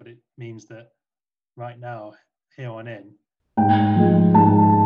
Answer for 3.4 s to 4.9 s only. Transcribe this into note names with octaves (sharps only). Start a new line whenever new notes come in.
G#2 G5
F3 G#3
G#2 A5